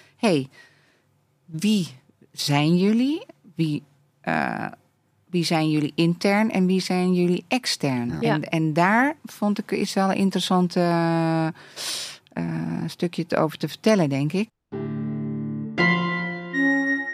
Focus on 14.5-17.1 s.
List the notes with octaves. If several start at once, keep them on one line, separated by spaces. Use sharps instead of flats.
A2 D3 G4
F3 F4 C5 F5 B5 C6
C#4 A#6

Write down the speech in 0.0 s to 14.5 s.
hey, wie zijn jullie? Wie, eh, wie zijn jullie intern en wie zijn jullie extern? Ja. En, en daar vond ik is wel een interessante eh, eh, stukje te- over te vertellen, denk ik.